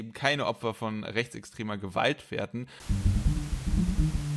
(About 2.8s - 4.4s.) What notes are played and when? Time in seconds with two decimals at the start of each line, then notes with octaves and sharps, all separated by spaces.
2.89 G2
3.05 G2
3.15 C3
3.25 D3
3.36 D3
3.52 C3
3.67 D3
3.72 D#3
3.77 F3
3.88 G3
3.98 D#3
4.14 D3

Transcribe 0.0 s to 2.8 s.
eben keine Opfer von rechtsextremer Gewalt werden.